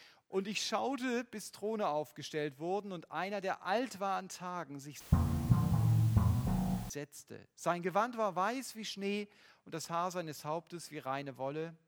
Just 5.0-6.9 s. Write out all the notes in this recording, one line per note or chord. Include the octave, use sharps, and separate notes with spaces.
E2 A#2 C#3 E3
A#2 D3 F3 G#3
A2 D#3 E3 G#3
F2 A2 F3 G3
B2
D#1 D#2 C3 F#3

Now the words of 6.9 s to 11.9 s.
setzte. Sein Gewand war weiß wie Schnee und das Haar seines Hauptes wie reine Wolle.